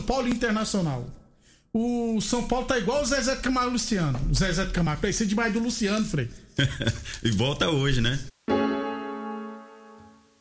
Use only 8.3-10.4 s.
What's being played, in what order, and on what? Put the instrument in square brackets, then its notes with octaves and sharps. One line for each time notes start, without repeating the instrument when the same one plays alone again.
[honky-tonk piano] A3 C#4 G#4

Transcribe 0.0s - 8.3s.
Paulo Internacional. O São Paulo tá igual o Zezé de Camargo Luciano. O Zezé de Camargo, precisa demais do Luciano, Frei. e volta hoje, né?